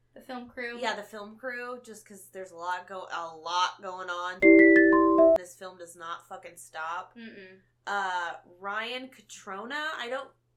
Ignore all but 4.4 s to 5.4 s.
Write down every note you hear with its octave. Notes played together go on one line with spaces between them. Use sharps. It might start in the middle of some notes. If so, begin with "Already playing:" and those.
E4 G4 D5 C7
B6
A6
C6
E5